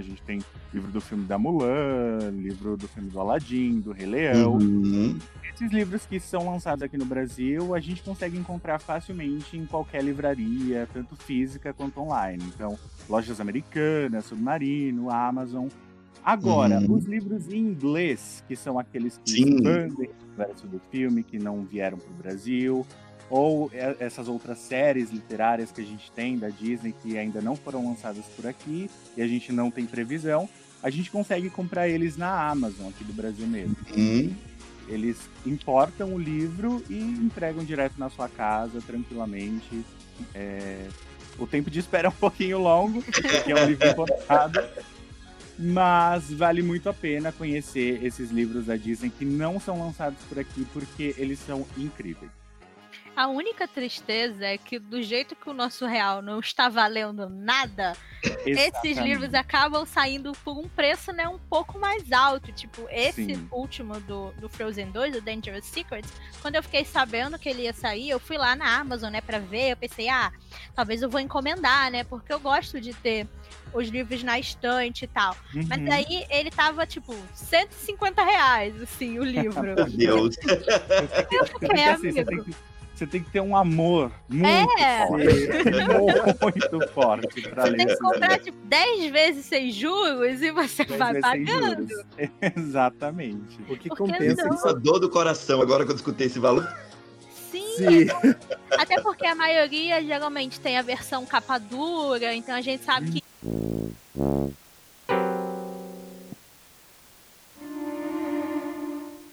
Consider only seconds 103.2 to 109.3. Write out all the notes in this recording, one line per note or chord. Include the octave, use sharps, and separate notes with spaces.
A1
C#2
F#3 C4 G4 A#4 B4
D4 D#4 F4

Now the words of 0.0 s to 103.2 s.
A gente tem livro do filme da Mulan, livro do filme do Aladdin, do Rei Leão. Uhum. Esses livros que são lançados aqui no Brasil, a gente consegue encontrar facilmente em qualquer livraria, tanto física quanto online. Então, lojas americanas, Submarino, Amazon. Agora, Uhum. os livros em inglês, que são aqueles que Sim. expandem o universo do filme, que não vieram para o Brasil, ou e- essas outras séries literárias que a gente tem da Disney que ainda não foram lançadas por aqui e a gente não tem previsão, a gente consegue comprar eles na Amazon aqui do Brasil mesmo. Uhum. Eles importam o livro e entregam direto na sua casa, tranquilamente. É, O tempo de espera é um pouquinho longo, porque é um livro importado. Mas vale muito a pena conhecer esses livros da Disney que não são lançados por aqui, porque eles são incríveis. A única tristeza é que, do jeito que o nosso real não está valendo nada, esses Exatamente. livros acabam saindo por um preço né, um pouco mais alto. Tipo, esse Sim. último do, do Frozen 2, do Dangerous Secrets, quando eu fiquei sabendo que ele ia sair, eu fui lá na Amazon, né, pra ver. Eu pensei, ah, talvez eu vou encomendar, né, porque eu gosto de ter os livros na estante e tal. Mas Uhum. aí ele tava, tipo, 150 reais, assim, o livro. Meu Deus. Eu fiquei, amigo. Que, você tem que ter um amor muito É. forte. muito forte pra Você ler tem que comprar, tipo, 10 vezes sem juros e você Dez vai pagando. Exatamente. O que Por que compensa não? Essa dor do coração agora que eu escutei esse valor. Sim, Sim. até porque a maioria geralmente tem a versão capa dura, então a gente sabe que